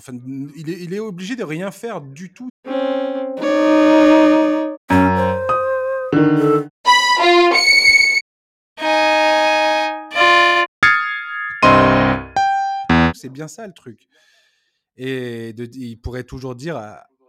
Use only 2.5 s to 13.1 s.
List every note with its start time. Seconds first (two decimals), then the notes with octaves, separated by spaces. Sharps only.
2.66 C4 C#4
3.42 D#4 C#5 D5
4.90 F#2 C#4
5.16 C5
5.49 D#6
6.12 D3 D#3
6.38 A4
6.87 B5
7.22 F4
7.56 C#7
8.81 D#4 G#5
10.13 F4 D5
10.83 D#6 F6 G#6 A6 C7 C#7
11.63 C2 G2 C4 D#5 C6 D#7
12.36 G5
12.89 E2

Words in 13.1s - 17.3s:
C'est bien ça le truc. Et il pourrait toujours dire à,